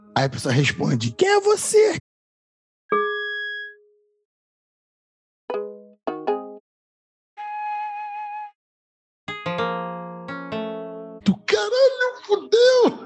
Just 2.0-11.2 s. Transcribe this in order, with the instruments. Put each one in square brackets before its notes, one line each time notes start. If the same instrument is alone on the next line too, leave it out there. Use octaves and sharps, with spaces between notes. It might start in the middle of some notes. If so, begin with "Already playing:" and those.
[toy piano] G#4 [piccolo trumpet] G#6
[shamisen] G#3 B4
D#3 F#4
G#3 C4 G#4
[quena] G#5
[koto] G#4
F3
A#3
C#4
A3